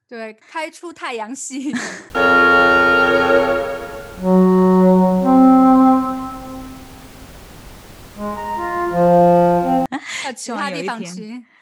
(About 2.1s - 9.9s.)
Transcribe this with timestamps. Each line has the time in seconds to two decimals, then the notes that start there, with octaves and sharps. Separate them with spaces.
2.16 F2 C#3 A#4 C#5
4.16 F#3
5.20 C4
8.17 G#3
8.37 A#5
8.57 F4
8.91 F3
9.64 C4